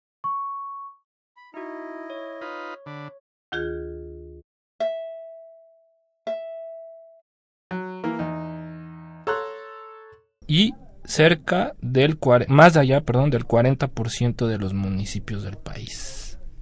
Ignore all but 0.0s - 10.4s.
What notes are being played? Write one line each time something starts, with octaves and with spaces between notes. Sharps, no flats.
C#6
B5
D#4 E4 F#4 D#5
C#5
D#4 F4 B4
D3 B5 D6
D2 D#3 F4 G#4 G6
E5
E5
F#3
E3 A#3
E2 D#4
A4 C#5 A#5 C6 C#6 F#6